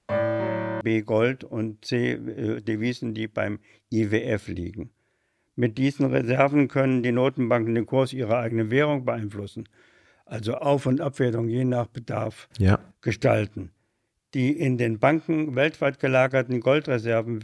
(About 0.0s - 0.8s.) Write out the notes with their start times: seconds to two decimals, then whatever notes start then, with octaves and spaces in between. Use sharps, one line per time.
0.09 A2 D5
0.39 F#3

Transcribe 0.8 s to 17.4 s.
B. Gold und C. Äh, Devisen, die beim IWF liegen. Mit diesen Reserven können die Notenbanken den Kurs ihrer eigenen Währung beeinflussen, also Auf- und Abwertung je nach Bedarf ja. gestalten. Die in den Banken weltweit gelagerten Goldreserven